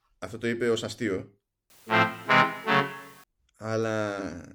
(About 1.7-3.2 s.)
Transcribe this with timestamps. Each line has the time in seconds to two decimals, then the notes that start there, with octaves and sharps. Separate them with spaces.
1.89 A2 F3 A3 C4
2.28 C3 E3 G#3 C4
2.66 C#3 F#3 A3